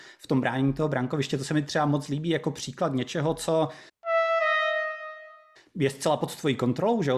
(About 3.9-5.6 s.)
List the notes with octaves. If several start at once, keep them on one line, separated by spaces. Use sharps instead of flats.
E5
D#5